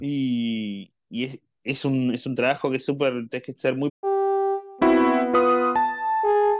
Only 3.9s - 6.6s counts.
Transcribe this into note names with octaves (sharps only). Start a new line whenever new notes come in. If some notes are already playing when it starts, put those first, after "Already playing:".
G4
B3 C4 E4 F#4
F4 B4 D#6
A5
G#4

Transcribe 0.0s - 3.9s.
Y, y es, es, un, es un trabajo que es súper, tenés que ser muy